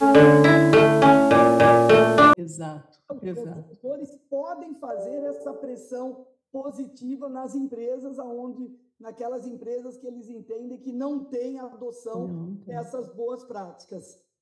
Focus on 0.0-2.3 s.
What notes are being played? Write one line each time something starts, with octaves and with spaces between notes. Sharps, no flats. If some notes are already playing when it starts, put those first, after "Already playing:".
Already playing: A3 C#4
D3
E4
A3
C#4
A#2
A#2
A3
D4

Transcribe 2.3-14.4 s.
Exato. Exato. Os produtores podem fazer essa pressão positiva nas empresas aonde naquelas empresas que eles entendem que não têm adoção dessas boas práticas.